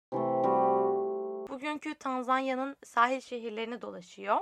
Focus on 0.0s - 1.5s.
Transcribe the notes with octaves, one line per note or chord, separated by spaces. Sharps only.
C3 E3 A3
G3 C4 F#4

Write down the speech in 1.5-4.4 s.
Bugünkü Tanzanya'nın sahil şehirlerini dolaşıyor.